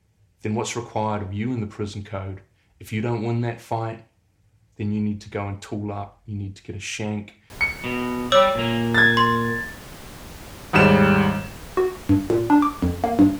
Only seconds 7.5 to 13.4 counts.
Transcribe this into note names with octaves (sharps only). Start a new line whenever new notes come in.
C#7
B2
G3 C#5 D5 E6
A#2 A#3
G#6 A6
C6
D#2 G#2 G3 E7
F#4
G2
A#2
D4
D6
F2
A#3
G2